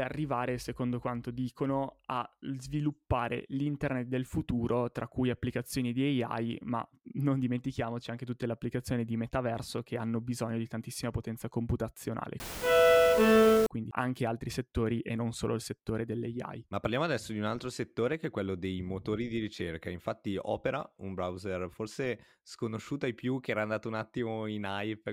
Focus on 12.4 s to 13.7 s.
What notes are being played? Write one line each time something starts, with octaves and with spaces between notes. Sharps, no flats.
B4 E5
A3 A4